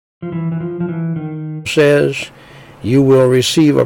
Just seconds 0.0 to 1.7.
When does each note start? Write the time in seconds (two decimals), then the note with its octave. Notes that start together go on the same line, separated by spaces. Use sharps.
0.22 F3
0.32 E3
0.52 E3
0.61 F3
0.80 F3
0.89 E3
1.16 D#3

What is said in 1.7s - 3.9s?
says you will receive a